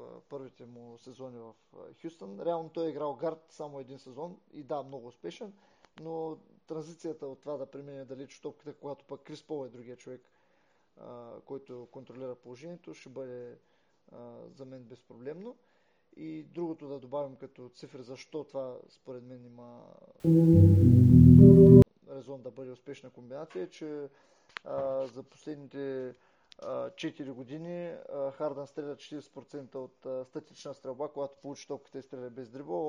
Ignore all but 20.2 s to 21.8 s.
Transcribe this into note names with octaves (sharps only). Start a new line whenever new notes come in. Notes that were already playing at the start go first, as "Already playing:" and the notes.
E3
G2
B2
E2
G3
B2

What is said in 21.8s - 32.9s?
резон да бъде успешна комбинация, е, че а, за последните 4 години Хардън стреля 40% от статична стрелба, когато получи топката и стреля без дрибъл.